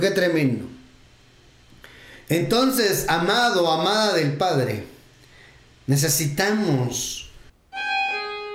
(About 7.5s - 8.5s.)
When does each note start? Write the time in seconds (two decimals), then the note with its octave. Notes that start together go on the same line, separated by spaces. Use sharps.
7.73 G5 G#5
8.12 G#4